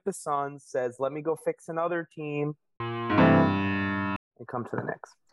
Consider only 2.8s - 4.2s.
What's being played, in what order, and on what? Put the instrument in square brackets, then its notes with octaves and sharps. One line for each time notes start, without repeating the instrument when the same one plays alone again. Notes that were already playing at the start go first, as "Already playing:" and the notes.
Already playing: [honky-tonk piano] A#2
G#2
[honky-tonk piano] G2 [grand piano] C3 E3 A3 C4 E4